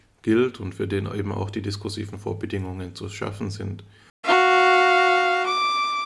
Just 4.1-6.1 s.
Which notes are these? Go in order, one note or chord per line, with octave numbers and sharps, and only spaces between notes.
F#4 F5
D6